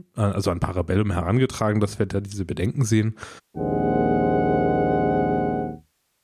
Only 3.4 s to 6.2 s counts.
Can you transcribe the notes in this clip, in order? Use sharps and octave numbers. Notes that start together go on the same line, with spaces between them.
A#1 D#2 G#3 C4 F#5